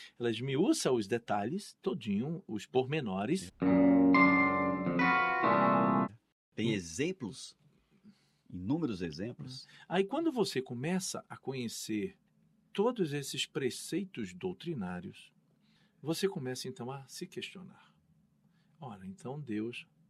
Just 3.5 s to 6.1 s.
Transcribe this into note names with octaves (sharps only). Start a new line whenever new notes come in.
F#2 A#2
C#2 F#2 F#3 D4 D5 C6
F2
F4 F#4 B4
C2 A#2 E3 G#3 A3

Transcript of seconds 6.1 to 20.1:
É. Tem hum. exemplos, inúmeros exemplos. Aí quando você começa a conhecer todos esses preceitos doutrinários, você começa então a se questionar. Ora, então Deus